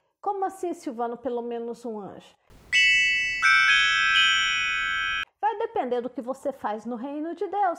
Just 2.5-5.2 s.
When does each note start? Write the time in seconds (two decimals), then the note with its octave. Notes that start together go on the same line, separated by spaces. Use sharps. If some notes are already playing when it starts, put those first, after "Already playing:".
2.73 B6 C#7 E7 F#7
3.42 E6 F#6 G6 C#7 D7
3.68 G#6 D#7 G7
4.15 D#7 F#7 G7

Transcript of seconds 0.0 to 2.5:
Como assim, Silvano, pelo menos um anjo?